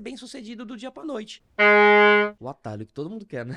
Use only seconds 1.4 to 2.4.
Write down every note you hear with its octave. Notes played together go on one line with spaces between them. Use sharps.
G#3